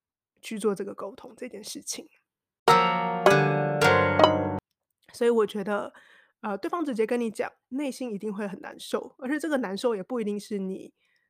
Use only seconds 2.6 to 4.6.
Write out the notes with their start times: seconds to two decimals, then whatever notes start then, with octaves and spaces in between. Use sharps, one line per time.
2.68 F3 F#3 A#3 A#4 A#5 E6
3.26 D3 G3 G#5 F#6
3.81 G2 F#3 A#4 C5
4.19 D#4 B5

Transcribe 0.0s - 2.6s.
去做这个沟通这件事情。